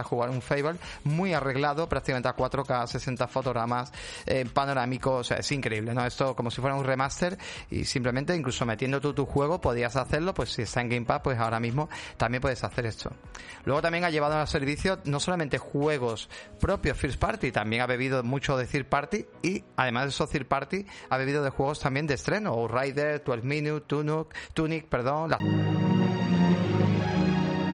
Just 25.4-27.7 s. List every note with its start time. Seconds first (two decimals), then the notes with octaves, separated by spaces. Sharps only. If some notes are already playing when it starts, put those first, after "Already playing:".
Already playing: G#2 D#3 F#3 A#5
25.68 A#2 F#3
26.07 F2 F3 A#5
26.45 G#2 D#3 F#3
26.85 D#2 D#3 F#3 G#5
27.24 F#2 D#3 F#3 A#5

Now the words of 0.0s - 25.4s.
a jugar un Fable muy arreglado, prácticamente a 4K, 60 fotogramas, eh, panorámico, o sea, es increíble, ¿no? Esto como si fuera un remaster y simplemente incluso metiendo tú tu juego podías hacerlo, pues si está en Game Pass, pues ahora mismo también puedes hacer esto. Luego también ha llevado al servicio no solamente juegos propios First Party, también ha bebido mucho de Third Party y además de eso Third Party ha bebido de juegos también de estreno, Rider, 12 Minutes, Tunic, Tunic, perdón, Las